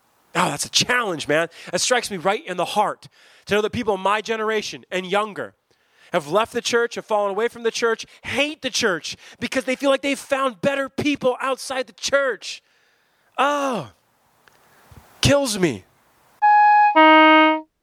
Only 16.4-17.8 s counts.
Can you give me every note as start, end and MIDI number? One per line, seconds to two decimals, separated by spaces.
16.43 16.89 80
16.96 17.55 63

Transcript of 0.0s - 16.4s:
Oh, that's a challenge, man. That strikes me right in the heart to know that people in my generation and younger have left the church, have fallen away from the church, hate the church because they feel like they've found better people outside the church. Oh, kills me.